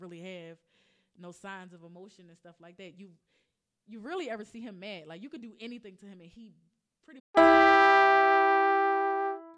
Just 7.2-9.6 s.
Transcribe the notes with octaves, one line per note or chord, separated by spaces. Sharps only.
E4 G4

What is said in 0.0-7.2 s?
really have no signs of emotion and stuff like that. You, you really ever see him mad? Like you could do anything to him, and he pretty